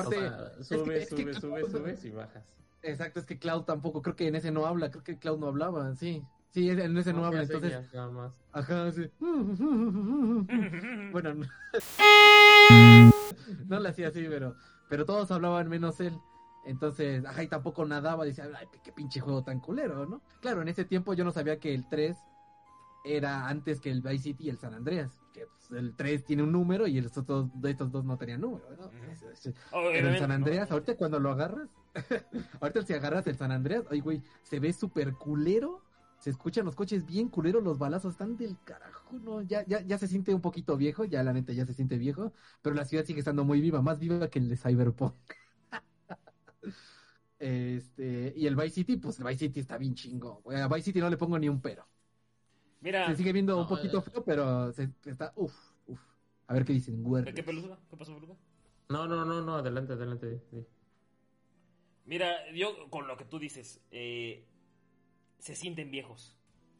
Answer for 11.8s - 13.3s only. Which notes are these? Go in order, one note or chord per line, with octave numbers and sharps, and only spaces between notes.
G#4
A#2